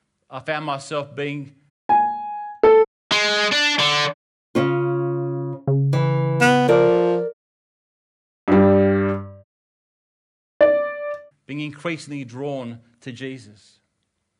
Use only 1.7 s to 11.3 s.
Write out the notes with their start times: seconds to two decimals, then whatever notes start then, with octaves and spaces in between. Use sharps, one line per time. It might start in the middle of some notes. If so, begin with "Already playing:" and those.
1.89 G#5
2.63 A4
3.12 G#3
3.52 D4
3.79 D3
4.55 C#3 C#4 F4
5.67 C#3
5.93 E3
6.41 B3
6.68 F3 A#4 D5
8.48 G2 G3
10.61 D5